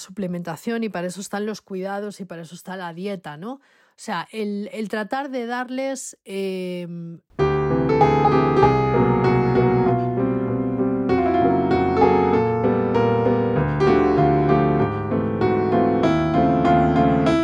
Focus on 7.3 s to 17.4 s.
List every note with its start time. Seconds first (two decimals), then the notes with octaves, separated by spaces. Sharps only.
7.39 D2 G4
7.70 C3 E3
7.89 A4
8.01 D2 G#4
8.25 G#4
8.32 C3 E3 G4
8.57 G4
8.62 C2 G#4
8.94 B2 F#3 A#3
9.24 C2 F#4
9.55 B2 F#3 A#3 F#4
9.86 B2 F4
10.17 G3 C4
10.48 B2
10.78 G3 C4
11.09 F2 F#4
11.18 F4
11.26 E4
11.34 F4
11.41 C#3 F#3 A#3
11.71 F2 F#4
11.97 A4
12.01 C#3 F#3 A#3 G#4
12.32 A#2 A4
12.64 G3 B3
12.94 A#2 A#4
13.26 G3 B3
13.56 D2
13.80 G4
13.87 D3 F3 A3 F#4
14.18 D2 F4
14.49 D3 F3 A3 G4
14.79 G#2 G4
15.10 E3 A3 C4
15.41 G#2 F#4
15.72 E3 A3 C4 F4
16.03 D#2 E4
16.34 C#3 F3 A3 C4 F4
16.65 D#2 F4
16.95 C#3 F3 A3 C4 F4
17.26 E4